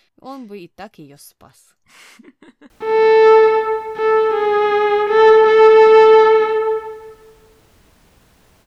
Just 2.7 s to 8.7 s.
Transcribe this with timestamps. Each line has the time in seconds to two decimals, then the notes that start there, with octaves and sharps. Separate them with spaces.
2.85 A4
3.97 A4
4.35 G#4
5.09 A4
5.46 A4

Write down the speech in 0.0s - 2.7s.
Он бы и так ее спас.